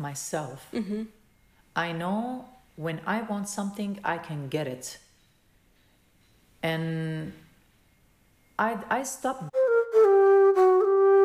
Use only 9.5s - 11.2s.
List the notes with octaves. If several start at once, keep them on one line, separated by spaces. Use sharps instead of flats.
C5
A#4
A4
G4
F#4
A4
G4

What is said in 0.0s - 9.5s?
myself. I know when I want something, I can get it. And I, I stopped